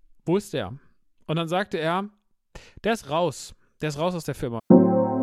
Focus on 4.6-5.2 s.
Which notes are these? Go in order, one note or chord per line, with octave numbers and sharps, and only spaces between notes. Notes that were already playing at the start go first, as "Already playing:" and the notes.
A2 F#3 C4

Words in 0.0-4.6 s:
wo ist der? Und dann sagte er, der ist raus. Der ist raus aus der Firma.